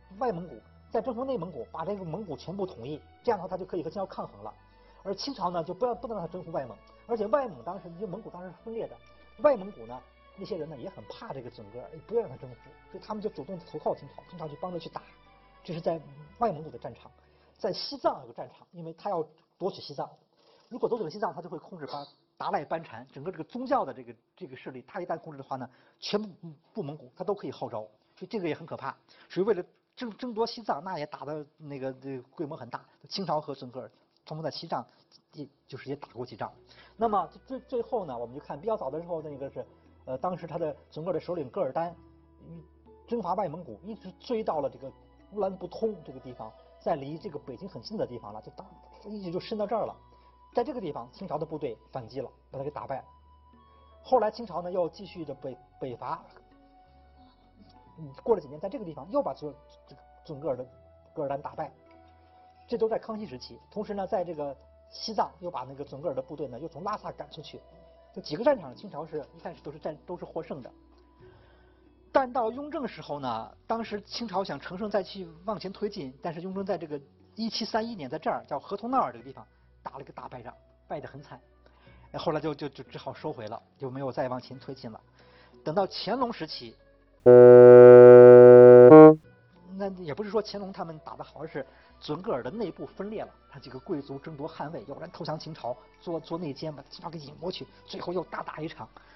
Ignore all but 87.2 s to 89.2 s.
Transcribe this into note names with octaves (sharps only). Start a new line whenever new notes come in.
B2
D#3